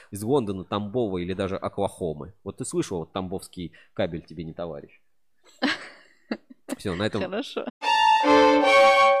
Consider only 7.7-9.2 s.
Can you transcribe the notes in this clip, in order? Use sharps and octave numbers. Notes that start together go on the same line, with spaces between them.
A5 A#5
D4 A4 C5
C#5 G5 C#6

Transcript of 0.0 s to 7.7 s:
Из Лондона, Тамбова или даже Оклахомы. Вот ты слышал, вот тамбовский кабель тебе не товарищ. Все, на этом, Хорошо.